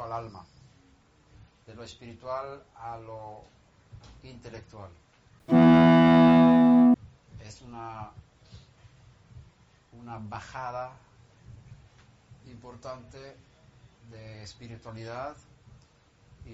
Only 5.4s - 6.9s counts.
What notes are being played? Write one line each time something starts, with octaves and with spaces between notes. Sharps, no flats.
E3 B3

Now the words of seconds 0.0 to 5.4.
al alma, de lo espiritual a lo intelectual.